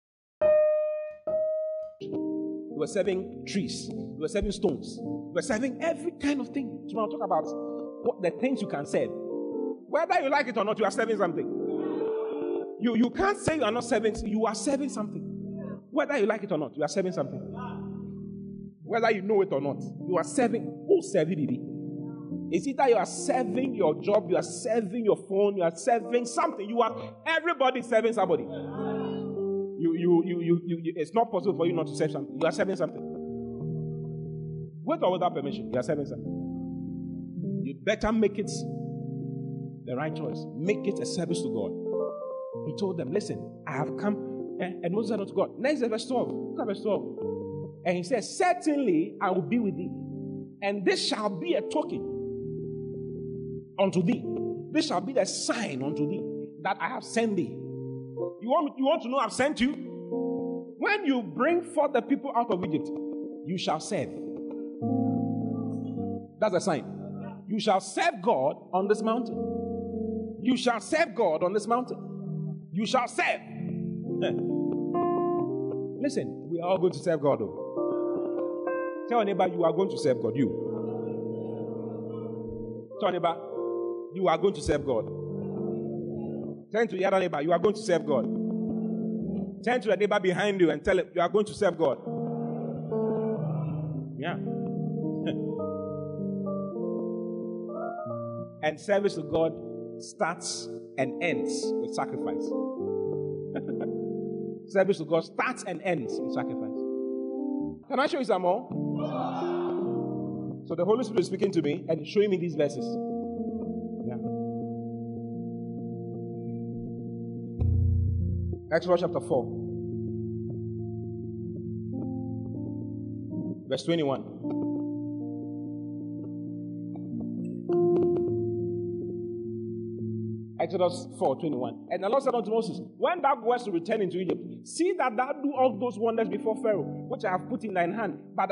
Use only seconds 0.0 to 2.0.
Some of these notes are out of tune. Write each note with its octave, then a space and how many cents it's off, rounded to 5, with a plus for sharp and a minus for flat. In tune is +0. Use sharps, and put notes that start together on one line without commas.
D#5 -35
D#5 +10